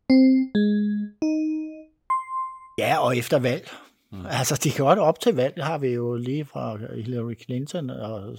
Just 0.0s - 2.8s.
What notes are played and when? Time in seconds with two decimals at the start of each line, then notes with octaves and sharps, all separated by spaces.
0.10 C4
0.55 G#3
1.22 D#4
2.10 C6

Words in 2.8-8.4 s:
Ja, og efter valg. Mm. Altså, de kan godt op til valg, har vi jo lige fra Hillary Clinton og